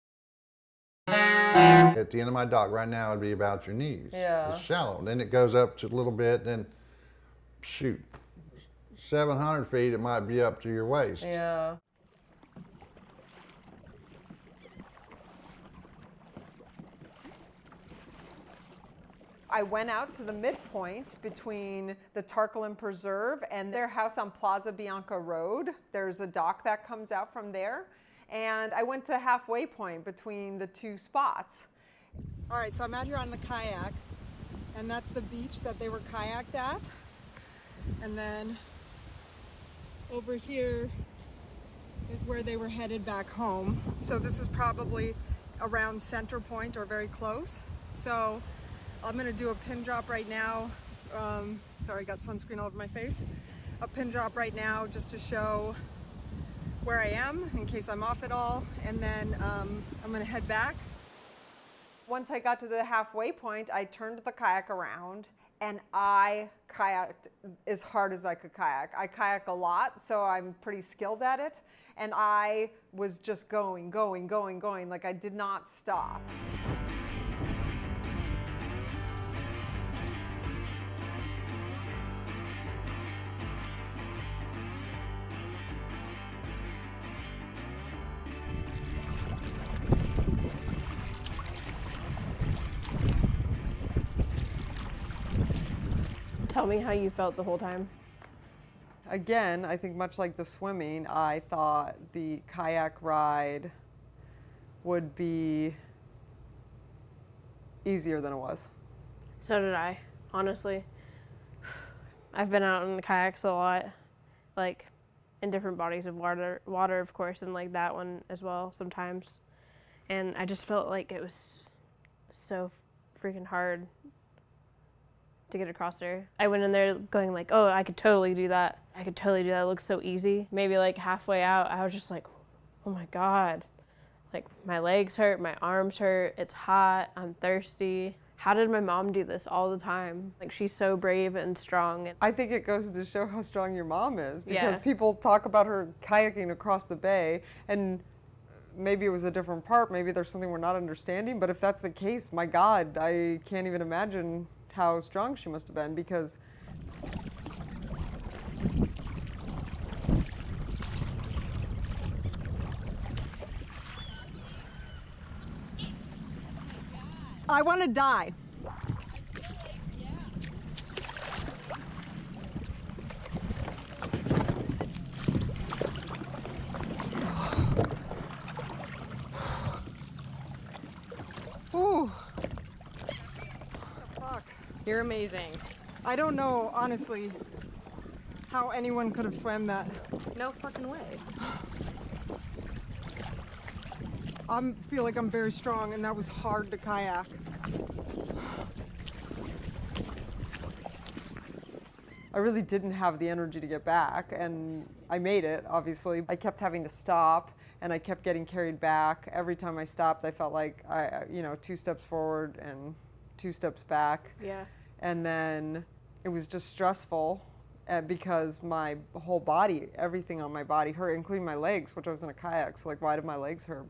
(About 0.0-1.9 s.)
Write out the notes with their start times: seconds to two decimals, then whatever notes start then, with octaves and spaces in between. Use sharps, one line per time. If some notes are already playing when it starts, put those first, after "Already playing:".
1.07 F#3 G#3
1.55 A#2 E3 F#3 G3 F4 F#5